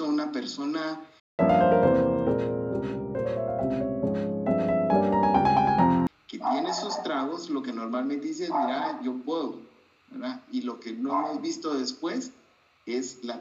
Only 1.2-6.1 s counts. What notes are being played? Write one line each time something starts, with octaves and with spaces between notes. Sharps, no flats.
G2 F3 A#3 C#4 E5
F5
C5
A#4
E2 C3 E3 A#3 C5
A#2 G#3 C4 A#4
C#2 C3 G3
A#2 G3 A#3 C5
C#5
E5
F5
C#2 C3 G3 C4 E5
C#5
G#2 F3 G#3 C#4
G2 F3 G#3 C4 E5
E5
G2 G3 A#3 C#4 G#5
A#5
G#5
C#2 C#3 G3 G5
G#5
G5
G#5
F2 C3 F3 C4 A#5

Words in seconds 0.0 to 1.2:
a una persona